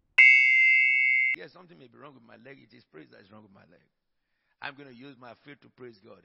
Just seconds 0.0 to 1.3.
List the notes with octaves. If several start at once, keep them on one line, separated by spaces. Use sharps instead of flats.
C7 C#7 E7 F7